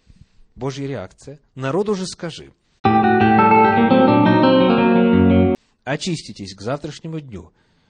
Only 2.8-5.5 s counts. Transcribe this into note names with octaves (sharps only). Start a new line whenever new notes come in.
A2 G4
A2 F#4
A2 G4
G3 A4
G3 A4
G4
A2 A#3
F#3 C4
A#2 D4
F#3 D#4
F#3 C4
F#3
A#3
F#3
F#3
F#2
F#3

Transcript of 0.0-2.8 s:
Божья реакция. Народу же скажи,